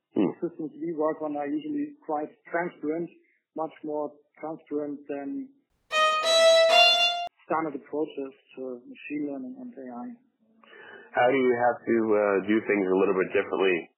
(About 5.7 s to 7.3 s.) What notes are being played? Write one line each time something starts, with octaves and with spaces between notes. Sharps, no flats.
D#5
E5
F5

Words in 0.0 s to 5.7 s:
hmm. the systems we work on are usually quite transparent, much more transparent than